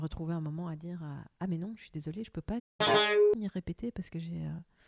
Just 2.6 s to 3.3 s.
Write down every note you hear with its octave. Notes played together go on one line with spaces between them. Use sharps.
G#3
A2
G#3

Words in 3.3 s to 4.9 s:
venir répéter parce que j'ai